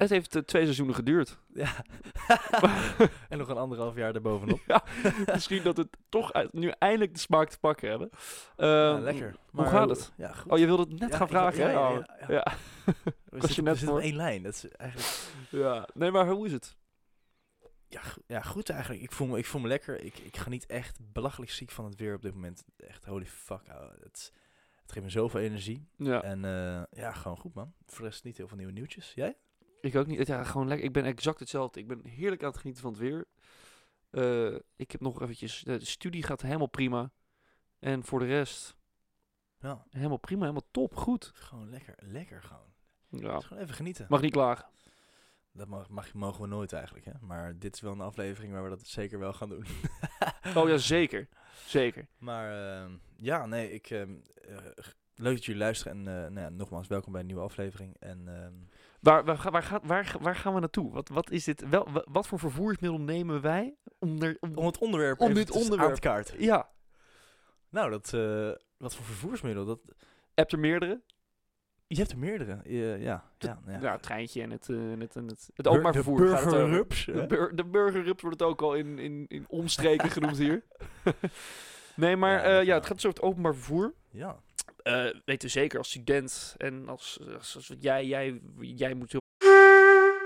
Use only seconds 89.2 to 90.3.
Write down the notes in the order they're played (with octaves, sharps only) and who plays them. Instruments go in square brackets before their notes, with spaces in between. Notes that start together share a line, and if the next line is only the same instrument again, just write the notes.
[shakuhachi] G4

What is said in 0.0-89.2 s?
Het heeft eh, twee seizoenen geduurd. Ja. en nog een anderhalf jaar erbovenop. ja, misschien dat we toch uit- nu eindelijk de smaak te pakken hebben. Ja, Ehm, lekker. Hoe gaat het? Oh, je wilde het net gaan vragen, hè? ja, Oh, ja, was je zitten, net voor. één lijn. Dat is eigenlijk... ja. Nee, maar hoe is het? Ja, ja, goed eigenlijk. Ik voel me, ik voel me lekker. Ik, ik geniet echt belachelijk ziek van het weer op dit moment. Echt holy fuck. ouwe. Het, het geeft me zoveel energie. Ja, En eh, ja, gewoon goed man. Voor de rest niet heel veel nieuwe nieuwtjes. Jij? ik ook niet. Ja, gewoon lekker. Ik ben exact hetzelfde. Ik ben heerlijk aan het genieten van het weer. Eh, ik heb nog eventjes... De studie gaat helemaal prima. En voor de rest... Ja, Helemaal prima, helemaal top, goed. gewoon lekker. Lekker gewoon. Ja, Dus gewoon even genieten. mag niet klagen. Dat mag, mag, mogen we nooit eigenlijk, hè. Maar dit is wel een aflevering waar we dat zeker wel gaan doen. Oh ja, zeker. Zeker. Maar ehm, ja, nee, ik... ehm, eh, leuk dat jullie luisteren. En eh, nou ja, nogmaals, welkom bij een nieuwe aflevering. En ehm, Waar, waar, waar, gaat, waar, waar gaan we naartoe? Wat, wat is dit? Wel, wa- wat voor vervoersmiddel nemen wij om er... Om, om het onderwerp Om dit onderwerp. te kaarten. ja, Nou, dat... eh, wat voor vervoersmiddel? Dat, heb er meerdere? Je hebt er meerdere. Ja, ja, ja. Ja, het treintje en het, eh, en het, en het, het openbaar de vervoer. over. burgerrups, De, bur de burgerrups wordt het ook al in, in, in omstreken genoemd hier. nee, maar Ja, dat ja, het gaat dus over het openbaar vervoer. Ja. Eh weten we zeker als student en als, als, als jij, jij, jij moet heel